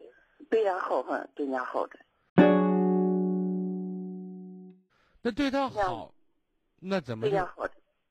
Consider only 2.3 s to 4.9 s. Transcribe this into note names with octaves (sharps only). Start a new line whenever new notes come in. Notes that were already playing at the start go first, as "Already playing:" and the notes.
F#3 D4 F#4 G#4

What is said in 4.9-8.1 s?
那对他好，那怎么？对呀，好的。